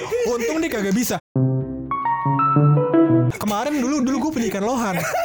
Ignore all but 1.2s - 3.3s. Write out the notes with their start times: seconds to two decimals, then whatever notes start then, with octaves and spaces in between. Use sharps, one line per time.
1.36 C3
1.62 C2
1.91 C#6
2.05 A#5
2.26 C#3
2.39 E6
2.56 D3
2.77 B4
2.94 E4
3.10 B2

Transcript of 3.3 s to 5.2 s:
Kemarin dulu dulu gue punya ikan lohan.